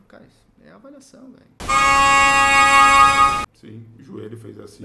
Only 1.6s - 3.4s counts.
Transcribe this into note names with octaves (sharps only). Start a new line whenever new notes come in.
C#4 C#6 D#6